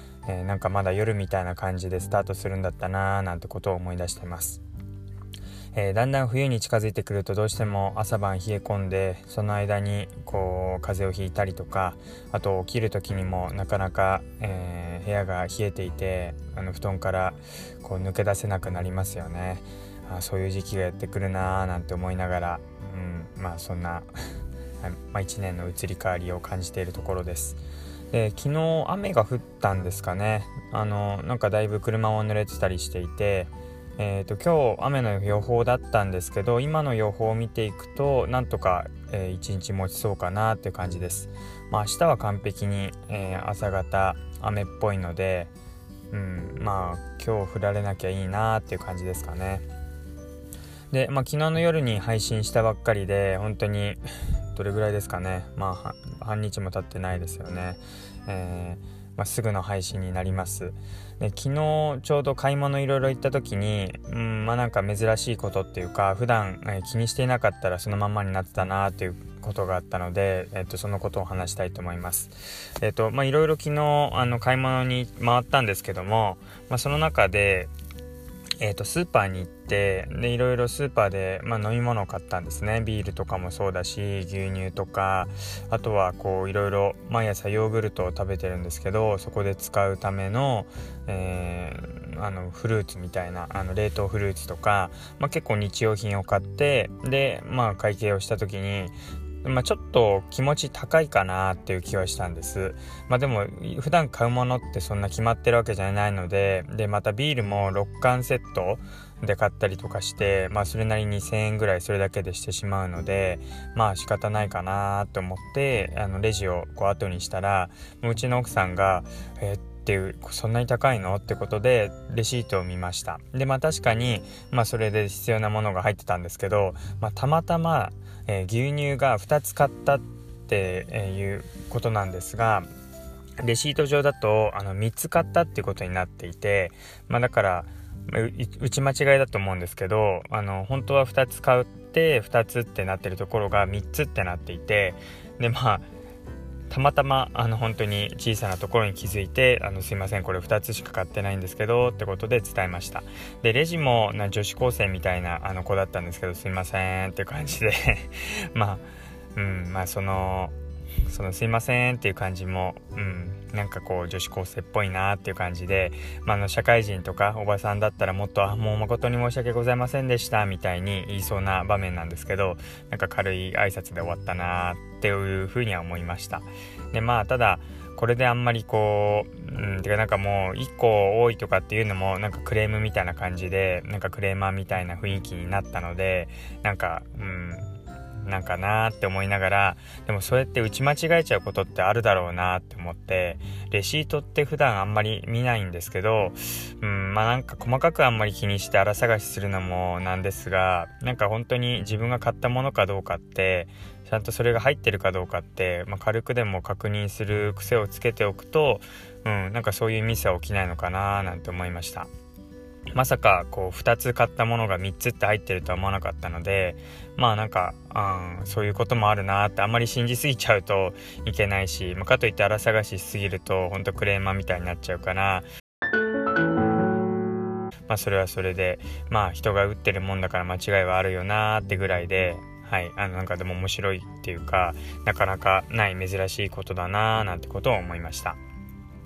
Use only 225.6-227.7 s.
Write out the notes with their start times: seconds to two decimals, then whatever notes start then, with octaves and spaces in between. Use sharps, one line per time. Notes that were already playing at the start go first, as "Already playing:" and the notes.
225.82 A6
225.93 A3 F#6
226.14 C#4
226.26 E6
226.36 E3 F#6
226.57 A2
226.78 F#3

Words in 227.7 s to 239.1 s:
まあ、それはそれでまあ人が打ってるもんだから間違いはあるよなってぐらいではい、あのなんかでも面白いっていうかなかなかない珍しいことだなーなんてことを思いました。